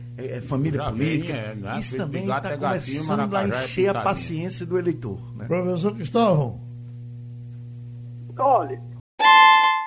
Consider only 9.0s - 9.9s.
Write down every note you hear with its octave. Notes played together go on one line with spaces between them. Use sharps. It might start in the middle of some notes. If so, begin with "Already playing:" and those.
A5 C6